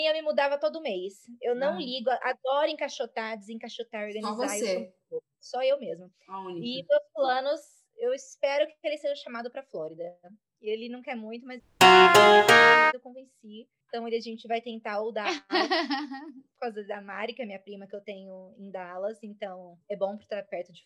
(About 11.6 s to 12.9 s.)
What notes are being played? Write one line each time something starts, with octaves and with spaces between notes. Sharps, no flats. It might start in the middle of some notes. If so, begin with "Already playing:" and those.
F#3 F4 F#4
G#3 G#4
A#3 D#4 A#4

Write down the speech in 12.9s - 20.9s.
eu convenci. Então ele, a gente vai tentar o Dallas por causa da Mari, que é minha prima que eu tenho em Dallas. Então é bom pra estar perto de